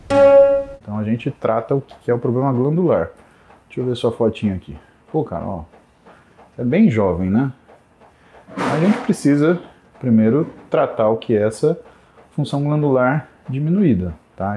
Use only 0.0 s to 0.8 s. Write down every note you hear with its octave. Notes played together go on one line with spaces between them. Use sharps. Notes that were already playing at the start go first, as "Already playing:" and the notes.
C#4